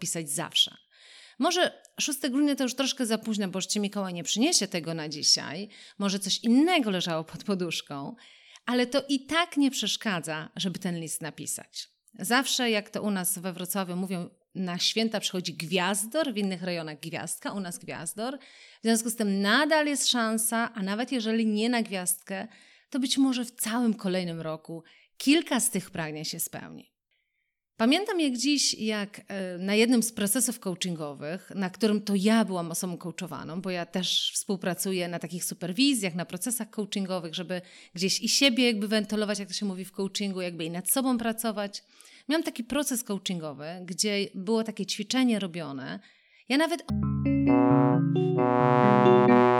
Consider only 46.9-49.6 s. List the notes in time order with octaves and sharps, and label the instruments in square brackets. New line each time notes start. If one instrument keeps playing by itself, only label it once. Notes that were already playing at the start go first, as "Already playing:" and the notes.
Already playing: [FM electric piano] E2 C#3 G#3
C#3
C#4
[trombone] B2 [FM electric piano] C#4
[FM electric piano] C#3
E3
F#4
[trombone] B2 [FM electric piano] C#4
[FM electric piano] C#3
G#3
F#4
[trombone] B2 [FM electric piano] B3